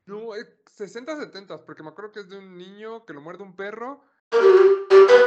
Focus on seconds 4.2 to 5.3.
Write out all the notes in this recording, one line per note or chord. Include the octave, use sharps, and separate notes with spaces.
A#4
G4
F#4
G4
G4
B4